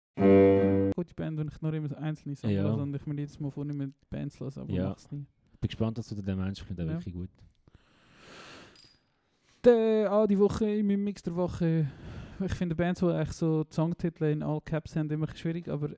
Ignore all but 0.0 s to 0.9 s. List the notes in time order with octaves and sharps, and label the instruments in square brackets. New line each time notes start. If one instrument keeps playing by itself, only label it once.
[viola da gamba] G2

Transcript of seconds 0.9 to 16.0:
gute Band, wenn ich nur immer einzelne Songs Ja. höre und ich mir jedes Mal vornehme, die Bands hören, aber Ja. mach's nie. Bin gespannt, dass du den Mensch findest. Ja. wirklich gut. Der, ah, die Woche, in meinem Mix der Woche, ich finde Bands, die eigentlich so Songtitel in All Caps haben, immer schwierig, aber